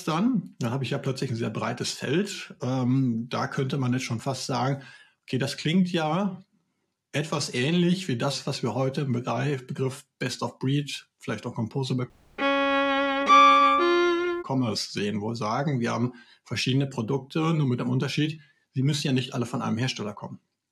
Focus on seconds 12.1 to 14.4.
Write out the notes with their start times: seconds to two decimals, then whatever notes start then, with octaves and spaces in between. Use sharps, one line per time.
12.40 C#4
13.27 C#4 D6
13.79 F4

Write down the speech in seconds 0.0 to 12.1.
dann? Da habe ich ja plötzlich ein sehr breites Feld. Ähm, da könnte man jetzt schon fast sagen, okay, das klingt ja etwas ähnlich wie das, was wir heute im Begriff Best of Breed, vielleicht auch Composable